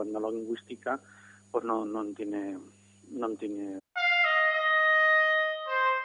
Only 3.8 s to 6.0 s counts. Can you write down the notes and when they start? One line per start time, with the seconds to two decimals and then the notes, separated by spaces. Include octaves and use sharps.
3.97 F5
4.24 D#5
4.53 D#5
5.67 C5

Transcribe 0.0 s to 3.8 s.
etnolingüística, pues no, no tiene no tiene